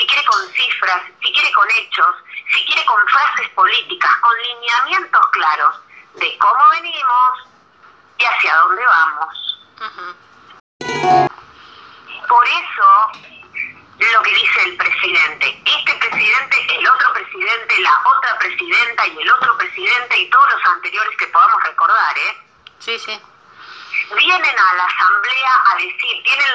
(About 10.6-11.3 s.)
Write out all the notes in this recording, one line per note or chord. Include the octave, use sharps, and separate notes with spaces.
B4
A#4
G#4
F#4
C#3 G#3 C#4 F4